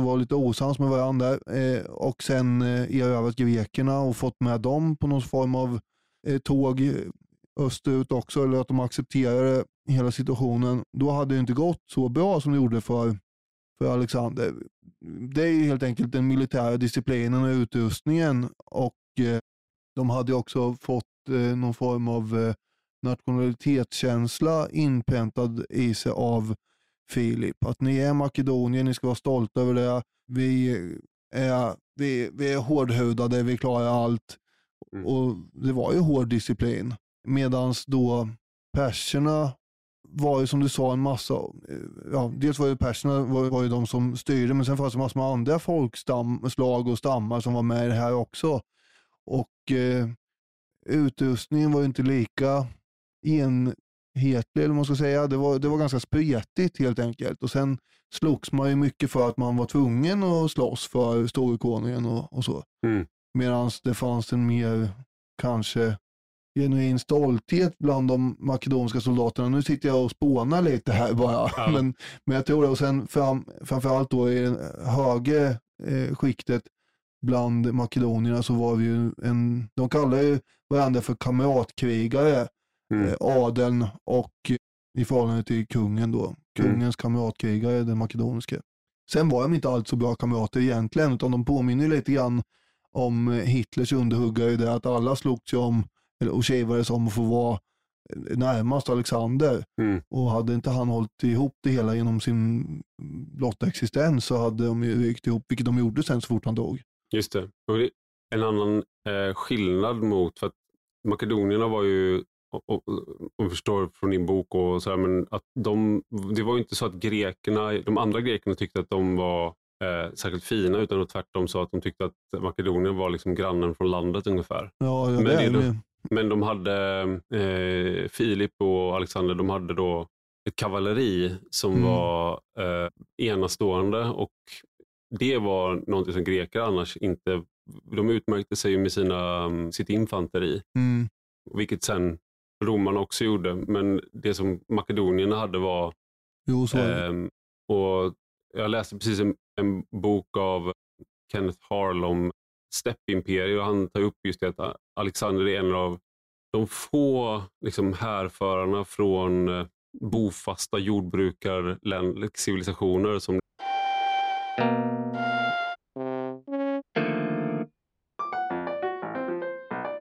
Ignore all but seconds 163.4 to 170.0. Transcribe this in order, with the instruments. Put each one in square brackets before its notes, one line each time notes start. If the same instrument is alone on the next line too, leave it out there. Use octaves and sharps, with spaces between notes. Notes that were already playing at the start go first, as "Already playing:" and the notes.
[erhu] G5
[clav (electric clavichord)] B2 A#3
[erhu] F5
[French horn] C3
C#4
[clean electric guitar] D3 D#3 F3 A3 A#3
[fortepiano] D6
F#5
F2
D5
F#4
A1
C4
F3
C5
B1
D5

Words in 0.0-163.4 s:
och var lite osams med varandra eh, och sen eh, erövrat grekerna och fått med dem på någon form av eh, tåg österut också, eller att de accepterade hela situationen. Då hade det inte gått så bra som det gjorde för, för Alexander. Det är helt enkelt den militära disciplinen och utrustningen och eh, de hade också fått eh, någon form av eh, nationalitetskänsla inpräntad i sig av Filip. Att ni är Makedonien, ni ska vara stolta över det. Vi är, vi, vi är hårdhudade, vi klarar allt. Mm. Och Det var ju hård disciplin. Medan då perserna var ju som du sa en massa, ja, dels var ju perserna var, var ju de som styrde, men sen fanns det massor med andra folkslag och stammar som var med i det här också. Och eh, utrustningen var ju inte lika enhetlig, eller vad man ska säga. Det var, det var ganska spretigt helt enkelt. Och sen slogs man ju mycket för att man var tvungen att slåss för storkonungen och, och så. Mm. Medan det fanns en mer, kanske, genuin stolthet bland de makedoniska soldaterna. Nu sitter jag och spånar lite här bara. Ja. Men, men jag tror det. Och sen fram, framförallt då i det högre eh, skiktet bland makedonierna så var vi ju en, de kallar ju varandra för kamratkrigare, Mm. eh, adeln och i förhållande till kungen då. Kungens kamratkrigare, den makedoniske. Sen var de inte alls så bra kamrater egentligen, utan de påminner lite grann om eh, Hitlers underhuggare i det att alla slogs ju om, eller, och kivades om att få vara eh, närmast Alexander. Mm. Och hade inte han hållit ihop det hela genom sin blotta existens så hade de ju rykt ihop, vilket de gjorde sen så fort han dog. Just det. Och det en annan eh, skillnad mot, för att makedonierna var ju, och, och, förstår från din bok, och så här, men att de, det var ju inte så att grekerna, de andra grekerna tyckte att de var eh, särskilt fina, utan att tvärtom så att de tyckte att Makedonien var liksom grannen från landet ungefär. Ja, ja Men det det. Men de hade, eh, Filip och Alexander, de hade då ett kavalleri som Mm. var eh, enastående och det var något som greker annars inte... De utmärkte sig med sina, mm, sitt infanteri, Mm. vilket sen romarna också gjorde. Men det som makedonierna hade var... Jo, så ehm, och jag läste precis en, en bok av Kenneth Harl om och han tar upp just det att Alexander är en av de få liksom, härförarna från eh, bofasta jordbrukarcivilisationer som